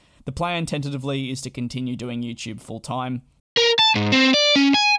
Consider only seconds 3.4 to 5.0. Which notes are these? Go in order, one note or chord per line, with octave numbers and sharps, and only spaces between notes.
A#4
A5
G#2
C4
D5
C#4
G#5